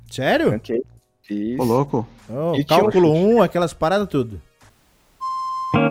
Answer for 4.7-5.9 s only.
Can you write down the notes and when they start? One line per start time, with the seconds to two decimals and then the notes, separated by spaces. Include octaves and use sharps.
5.21 C6
5.74 D#3 A#3 C#4